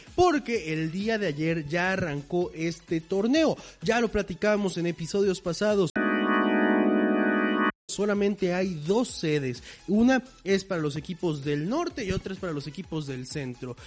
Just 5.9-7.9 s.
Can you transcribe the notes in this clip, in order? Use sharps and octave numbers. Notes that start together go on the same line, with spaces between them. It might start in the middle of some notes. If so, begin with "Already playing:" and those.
G#3 A3 B3 D4 D#4 F#4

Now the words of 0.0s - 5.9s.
porque el día de ayer ya arrancó este torneo, ya lo platicábamos en episodios pasados,